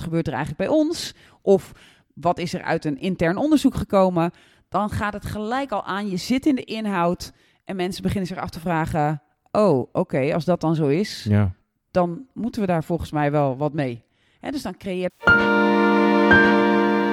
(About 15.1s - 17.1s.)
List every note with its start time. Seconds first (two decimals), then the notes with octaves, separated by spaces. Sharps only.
15.26 G#3 D4 F4 A#4 D5 F6
16.31 G6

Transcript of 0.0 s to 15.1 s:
gebeurt er eigenlijk bij ons. Of wat is er uit een intern onderzoek gekomen. Dan gaat het gelijk al aan. Je zit in de inhoud en mensen beginnen zich af te vragen. Oh, oké, als dat dan zo is, Ja. dan moeten we daar volgens mij wel wat mee. Hè, dus dan creëert